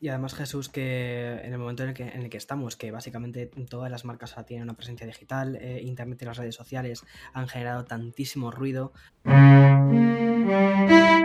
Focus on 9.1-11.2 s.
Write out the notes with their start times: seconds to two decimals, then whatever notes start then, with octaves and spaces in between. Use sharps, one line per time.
9.28 C#3
9.88 A#3
10.46 G3
10.90 E4